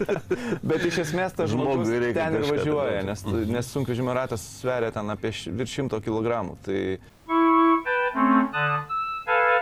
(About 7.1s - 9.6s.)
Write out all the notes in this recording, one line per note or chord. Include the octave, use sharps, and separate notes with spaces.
E4 C#6
B4 G5 A5
A3 C4 C#4
D3 A5 D#6 F#6
E6
A4 B4 F5 G#5 A5